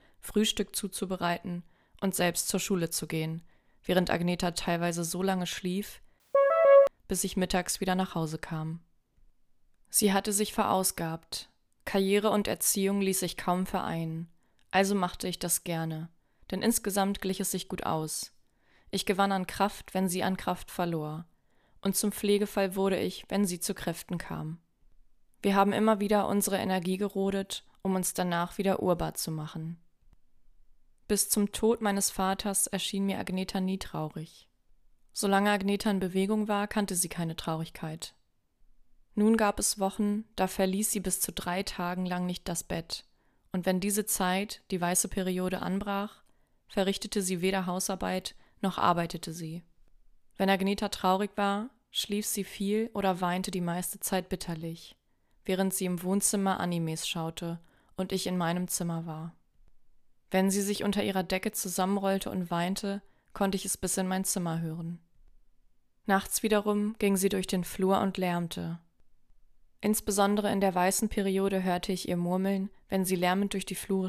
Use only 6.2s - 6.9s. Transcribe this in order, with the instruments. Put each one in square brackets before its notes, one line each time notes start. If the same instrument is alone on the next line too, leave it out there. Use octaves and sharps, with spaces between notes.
[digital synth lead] C#5
E5
C#5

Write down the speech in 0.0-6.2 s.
Frühstück zuzubereiten und selbst zur Schule zu gehen, während Agneta teilweise so lange schlief,